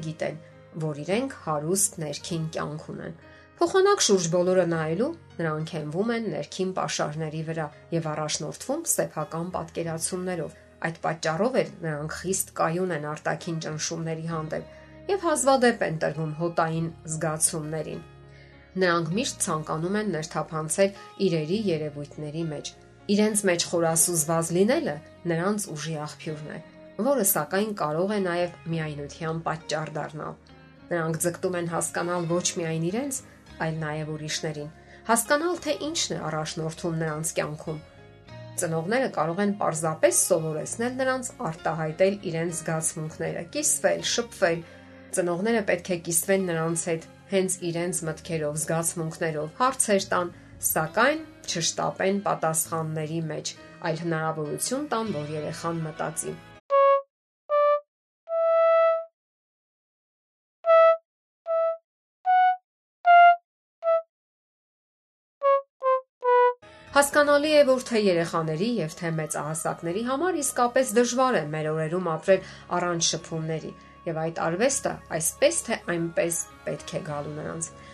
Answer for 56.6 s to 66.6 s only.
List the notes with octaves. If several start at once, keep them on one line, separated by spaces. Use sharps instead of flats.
C#5
D5
E5
E5
E5
F#5
F5
E5
C#5
C5
B4